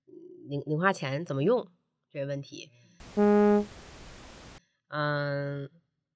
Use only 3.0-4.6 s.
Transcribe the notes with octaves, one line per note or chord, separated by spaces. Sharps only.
G#3